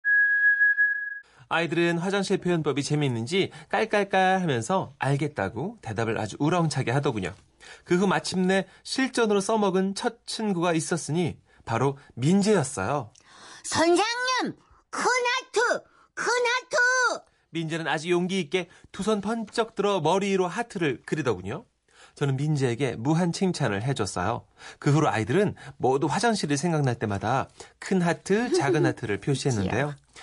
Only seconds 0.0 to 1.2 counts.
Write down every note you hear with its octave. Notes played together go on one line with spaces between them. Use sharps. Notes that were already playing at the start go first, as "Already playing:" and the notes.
G#6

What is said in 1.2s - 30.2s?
아이들은 화장실 표현법이 재미있는지 깔깔깔 하면서 알겠다고 대답을 아주 우렁차게 하더군요. 그 후 마침내 실전으로 써먹은 첫 친구가 있었으니 바로 민재였어요. 선장님, 큰 하트, 큰 하트. 민재는 아주 용기 있게 두 손 번쩍 들어 머리 위로 하트를 그리더군요. 저는 민재에게 무한 칭찬을 해줬어요. 그 후로 아이들은 모두 화장실이 생각날 때마다 큰 하트, 작은 하트를 표시했는데요.